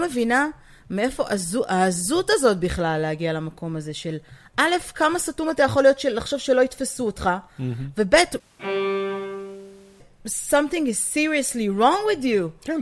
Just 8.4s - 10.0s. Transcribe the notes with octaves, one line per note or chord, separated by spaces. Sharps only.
G3